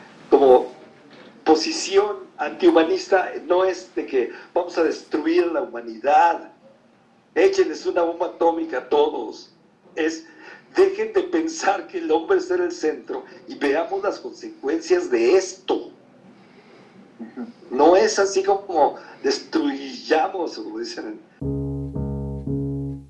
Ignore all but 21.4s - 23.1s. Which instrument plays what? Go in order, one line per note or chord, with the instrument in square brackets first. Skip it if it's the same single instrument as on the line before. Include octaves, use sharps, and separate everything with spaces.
[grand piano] C#2 C#3 G#3
C#2 C#3 G#3
C#2 C#3 G#3